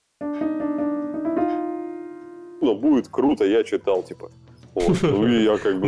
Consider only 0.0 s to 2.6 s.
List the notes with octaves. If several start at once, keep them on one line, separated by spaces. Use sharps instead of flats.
D4
D#4
D4
D4
D#4
E4
D#4 F4